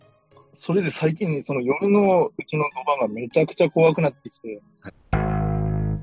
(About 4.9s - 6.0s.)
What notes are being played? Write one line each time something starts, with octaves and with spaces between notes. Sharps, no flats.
G#1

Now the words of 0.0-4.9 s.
それで最近その夜のうちのドバがめちゃくちゃ怖くなってきて、あ。